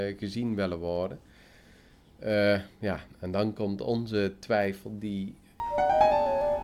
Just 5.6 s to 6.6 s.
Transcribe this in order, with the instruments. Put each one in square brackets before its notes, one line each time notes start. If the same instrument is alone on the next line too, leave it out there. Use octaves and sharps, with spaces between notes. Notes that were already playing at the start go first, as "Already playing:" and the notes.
Already playing: [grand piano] A#5
[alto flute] D5
[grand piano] F#5
[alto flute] D#5 [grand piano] G5
[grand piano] G#5
[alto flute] D5 [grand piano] A5
[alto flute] C#5
D5